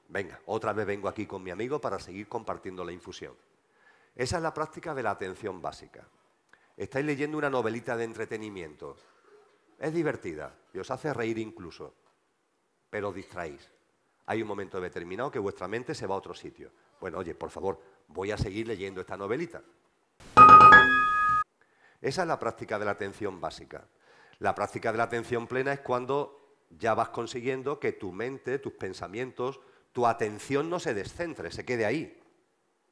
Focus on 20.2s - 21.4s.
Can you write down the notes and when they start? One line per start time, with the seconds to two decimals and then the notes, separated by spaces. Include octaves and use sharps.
20.37 D#6
20.49 D#6
20.60 D#6
20.72 G#6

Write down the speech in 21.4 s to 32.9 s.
Esa es la práctica de la atención básica. La práctica de la atención plena es cuando ya vas consiguiendo que tu mente, tus pensamientos, tu atención no se descentre, se quede ahí.